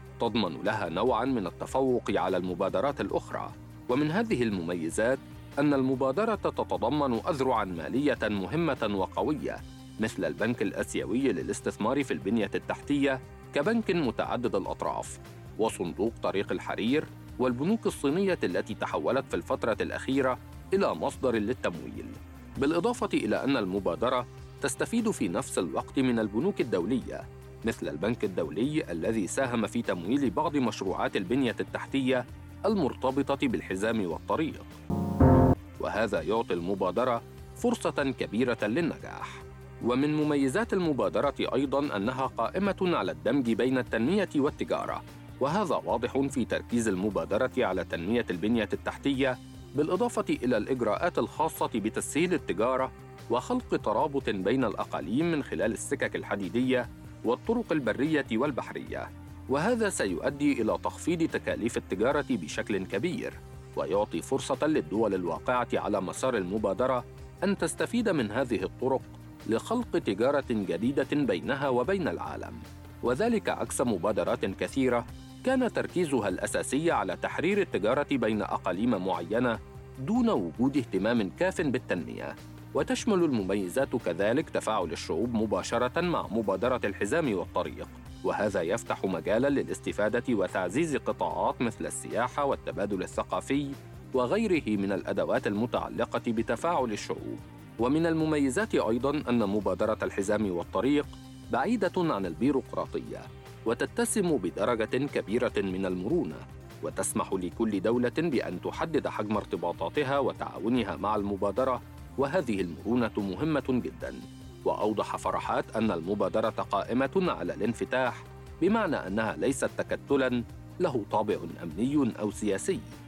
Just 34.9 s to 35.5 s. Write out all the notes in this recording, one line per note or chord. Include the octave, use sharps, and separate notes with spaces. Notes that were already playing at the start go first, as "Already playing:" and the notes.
Already playing: F#2 D3 F3 G#3
G1 F2 C3